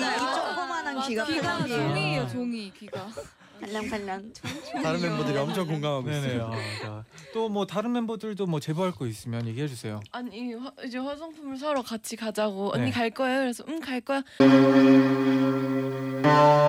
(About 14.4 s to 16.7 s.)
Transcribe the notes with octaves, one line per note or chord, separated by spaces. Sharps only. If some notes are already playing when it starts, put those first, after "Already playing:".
Already playing: C3
D3